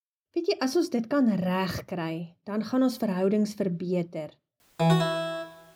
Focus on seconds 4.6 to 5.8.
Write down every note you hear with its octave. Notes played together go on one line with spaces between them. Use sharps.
E3
F#4
E4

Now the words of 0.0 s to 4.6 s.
Weet jy, as ons dit kan regkry, dan gaan ons verhoudings verbeter.